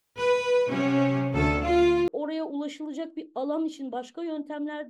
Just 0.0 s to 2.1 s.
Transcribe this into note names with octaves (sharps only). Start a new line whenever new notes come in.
B4
C3 F#3 C#4
D2 A4
F4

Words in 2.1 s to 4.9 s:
oraya ulaşılacak bir alan için başka yöntemler